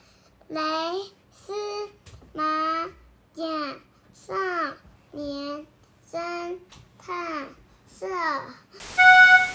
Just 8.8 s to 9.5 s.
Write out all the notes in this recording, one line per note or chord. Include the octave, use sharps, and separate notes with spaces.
F#5